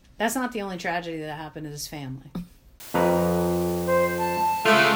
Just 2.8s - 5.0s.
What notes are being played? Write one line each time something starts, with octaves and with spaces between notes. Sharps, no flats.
F2 B4 A#5
C5
A5
G#3 A3 F4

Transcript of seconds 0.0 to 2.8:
that's not the only tragedy that happened to his family.